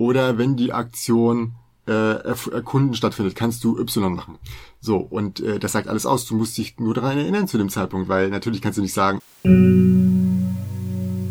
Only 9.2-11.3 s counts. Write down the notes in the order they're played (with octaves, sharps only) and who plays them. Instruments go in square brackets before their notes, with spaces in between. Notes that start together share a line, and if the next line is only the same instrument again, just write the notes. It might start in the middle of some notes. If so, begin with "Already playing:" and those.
[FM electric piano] G2 B2 F#3